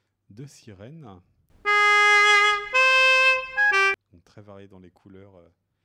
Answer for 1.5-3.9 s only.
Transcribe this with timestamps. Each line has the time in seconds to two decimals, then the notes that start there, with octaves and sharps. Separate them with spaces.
1.66 G#4
2.74 C5
3.57 G#5
3.72 G4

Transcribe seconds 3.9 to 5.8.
très variées dans les couleurs,